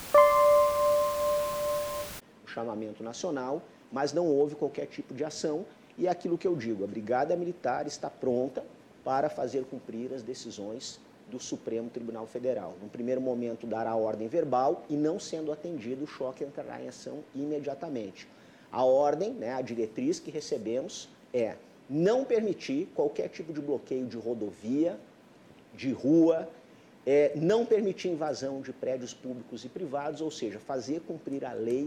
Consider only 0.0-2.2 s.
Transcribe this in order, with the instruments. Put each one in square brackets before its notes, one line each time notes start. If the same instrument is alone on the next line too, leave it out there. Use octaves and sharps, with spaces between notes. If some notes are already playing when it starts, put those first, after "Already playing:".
[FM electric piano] D5 C6